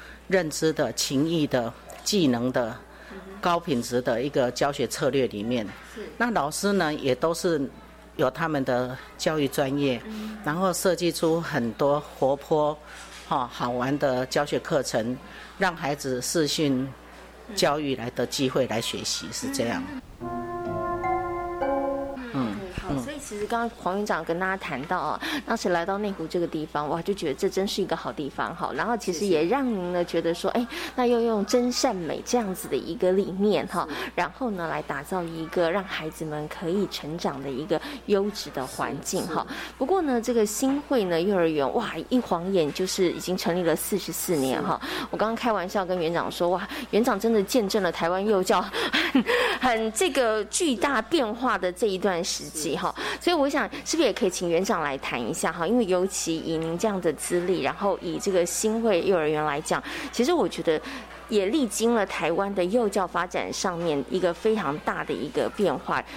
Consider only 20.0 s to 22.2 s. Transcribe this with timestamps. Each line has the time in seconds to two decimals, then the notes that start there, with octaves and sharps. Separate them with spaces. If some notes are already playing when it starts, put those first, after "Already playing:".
20.21 B2 F4
20.65 A1 E5
21.04 F#5
21.61 C#4 C5 C#5 G#5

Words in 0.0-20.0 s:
认知的、情谊的、技能的高品质的一个教学策略里面。那老师呢也都是有他们的教育专业，然后设计出很多活泼、哈好玩的教学课程。让孩子视讯教育来的机会来学习是这样，